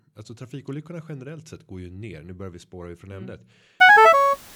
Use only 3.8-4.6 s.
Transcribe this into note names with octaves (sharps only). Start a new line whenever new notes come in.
F#5
G#5
A4
E5
C#5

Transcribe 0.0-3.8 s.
Alltså trafikolyckorna generellt sett går ju ner. Nu börjar vi spåra ifrån ämnet.